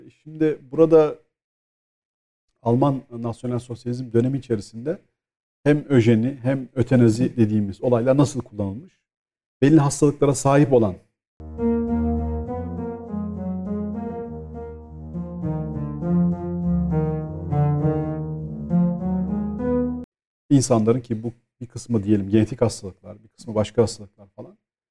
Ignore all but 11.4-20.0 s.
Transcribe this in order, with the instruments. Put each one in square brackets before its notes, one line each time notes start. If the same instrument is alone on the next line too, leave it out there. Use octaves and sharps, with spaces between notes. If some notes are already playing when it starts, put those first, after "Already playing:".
Already playing: [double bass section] D#2
A#3
D#2 A#3
A#3
F2 B3
A#3
F2 G#3
F#3
F2 G#3
A#3
D#2
A#3
D#2
F3
D2 D#3
D3
F2 F3
F3
D2 F3
D#3
F2
D3
D#2 D#3
D2
F3
D#2 F#3
G#3
D#2 B3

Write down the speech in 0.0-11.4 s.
şimdi burada Alman nasyonel sosyalizm dönemi içerisinde hem öjeni hem ötenazi dediğimiz olaylar nasıl kullanılmış? Belli hastalıklara sahip olan